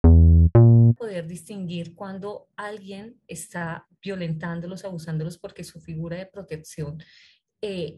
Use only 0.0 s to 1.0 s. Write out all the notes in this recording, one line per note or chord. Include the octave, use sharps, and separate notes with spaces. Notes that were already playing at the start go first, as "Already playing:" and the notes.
E2
A#2